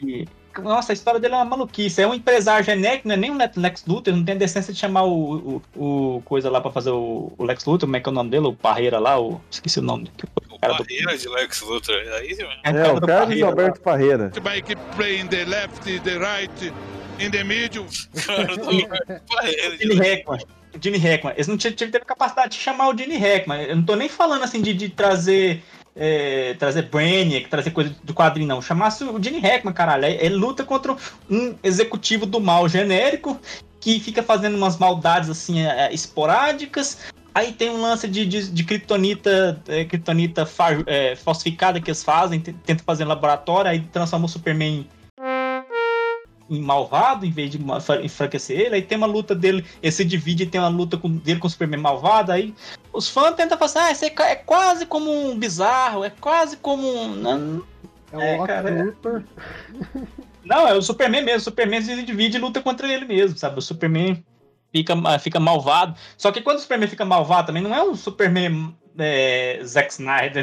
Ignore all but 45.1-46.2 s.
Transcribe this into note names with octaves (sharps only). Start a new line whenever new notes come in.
C4
A#4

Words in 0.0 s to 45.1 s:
E, nossa, a história dele é uma maluquice. É um empresário genérico, não é nem um Lex Luthor, não tem a decência de chamar o, o, o coisa lá pra fazer o, o Lex Luthor, como é que é o nome dele? O Parreira lá, o, esqueci o nome. O cara do- Barreira de Lex Luthor. Aí. É, É, cara o Carlos Parreira lá. Alberto Parreira. Make it play in the left, the right, in the middle. Cara do Barreira de Hackman. Gene Hackman. Eles não a capacidade de chamar o Gene Hackman. Eu não tô nem falando assim de, de trazer. É, trazer Brainiac, trazer coisa do quadrinho, não. Chamasse o Gene Hackman, caralho. Ele luta contra um executivo do mal genérico que fica fazendo umas maldades assim é, é, esporádicas. Aí tem um lance de, de, de kryptonita, é, kryptonita fa- é, falsificada que eles fazem, tentam fazer em laboratório, aí transforma o Superman em